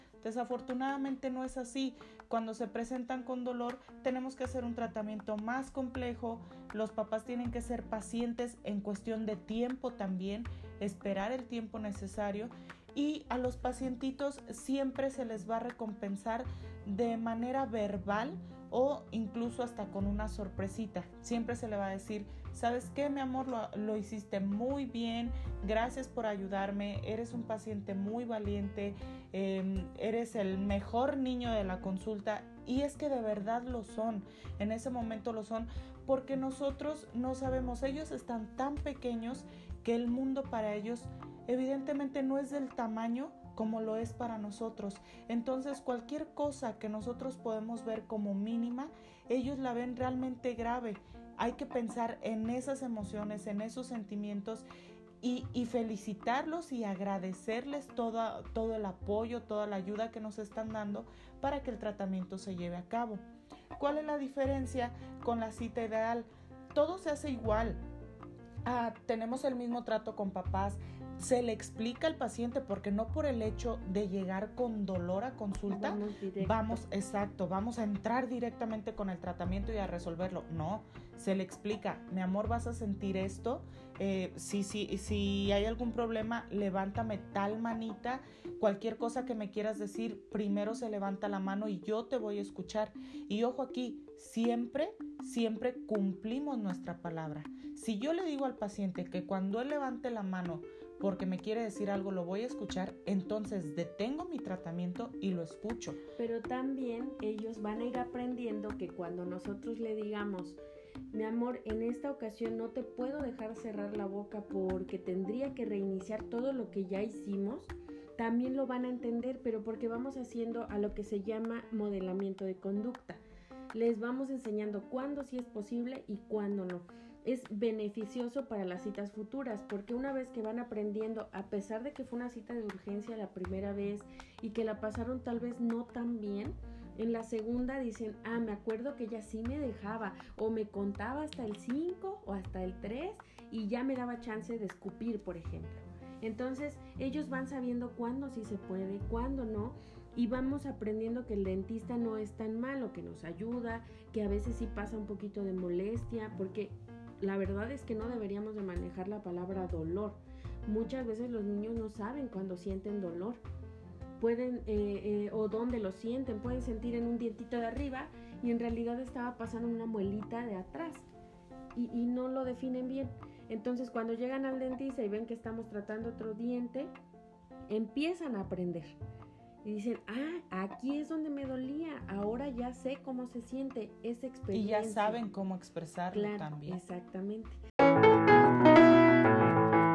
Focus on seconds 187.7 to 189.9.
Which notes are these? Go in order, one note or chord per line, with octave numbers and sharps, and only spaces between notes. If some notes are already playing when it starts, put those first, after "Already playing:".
E3 C#4
A2
A4
E3
B2 G#4
B2
B2
D#4
B2 E4
B2
B2
A2
E3
A2
E3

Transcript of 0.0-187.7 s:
Desafortunadamente no es así. Cuando se presentan con dolor tenemos que hacer un tratamiento más complejo. Los papás tienen que ser pacientes en cuestión de tiempo también, esperar el tiempo necesario y a los pacientitos siempre se les va a recompensar de manera verbal o incluso hasta con una sorpresita. Siempre se le va a decir, ¿sabes qué, mi amor? Lo, hiciste muy bien, gracias por ayudarme, eres un paciente muy valiente, em, eres el mejor niño de la consulta. Y es que de verdad lo son, en ese momento lo son, porque nosotros no sabemos, ellos están tan pequeños que el mundo para ellos evidentemente no es del tamaño como lo es para nosotros. Entonces cualquier cosa que nosotros podemos ver como mínima, ellos la ven realmente grave. Hay que pensar en esas emociones, en esos sentimientos y, felicitarlos y agradecerles todo, todo el apoyo, toda la ayuda que nos están dando para que el tratamiento se lleve a cabo. ¿Cuál es la diferencia con la cita ideal? Todo se hace igual. Ah, tenemos el mismo trato con papás, se le explica al paciente porque no por el hecho de llegar con dolor a consulta Vamos exacto vamos a entrar directamente con el tratamiento y a resolverlo. No se le explica mi amor vas a sentir esto eh, si si si hay algún problema levántame tal manita cualquier cosa que me quieras decir primero se levanta la mano y yo te voy a escuchar y ojo aquí siempre siempre cumplimos nuestra palabra. Si yo le digo al paciente que cuando él levante la mano porque me quiere decir algo, lo voy a escuchar, entonces detengo mi tratamiento y lo escucho. Pero también ellos van a ir aprendiendo que cuando nosotros le digamos, mi amor, en esta ocasión no te puedo dejar cerrar la boca porque tendría que reiniciar todo lo que ya hicimos, también lo van a entender, pero porque vamos haciendo a lo que se llama modelamiento de conducta. Les vamos enseñando cuándo sí es posible y cuándo no es beneficioso para las citas futuras, porque una vez que van aprendiendo, a pesar de que fue una cita de urgencia la primera vez y que la pasaron tal vez no tan bien, en la segunda dicen, ah, me acuerdo que ella sí me dejaba o me contaba hasta el 5 o hasta el 3 y ya me daba chance de escupir, por ejemplo. Entonces ellos van sabiendo cuándo sí se puede, cuándo no, y vamos aprendiendo que el dentista no es tan malo, que nos ayuda, que a veces sí pasa un poquito de molestia, porque la verdad es que no deberíamos de manejar la palabra dolor. Muchas veces los niños no saben cuando sienten dolor. Pueden, eh, eh, o dónde lo sienten, pueden sentir en un dientito de arriba y en realidad estaba pasando una muelita de atrás y, y no lo definen bien. Entonces cuando llegan al dentista y ven que estamos tratando otro diente, empiezan a aprender y dicen, ah, aquí es donde me dolía, ahora ya sé cómo se siente esa experiencia. Y ya saben cómo expresarlo claro, también. Exactamente.